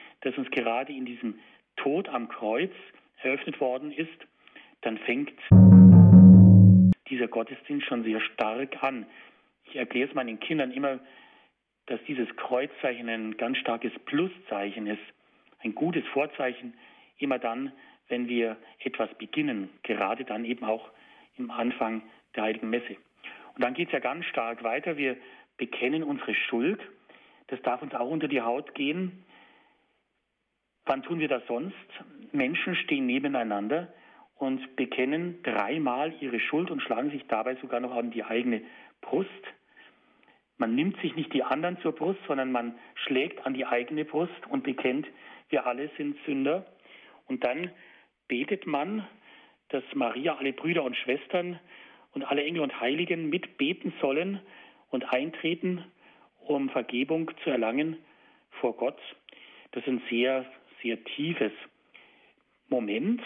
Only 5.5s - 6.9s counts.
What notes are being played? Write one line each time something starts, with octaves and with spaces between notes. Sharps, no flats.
G#2 F#3
F#3
G#2 F3
F#3
G#2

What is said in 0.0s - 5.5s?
das uns gerade in diesem Tod am Kreuz eröffnet worden ist, dann fängt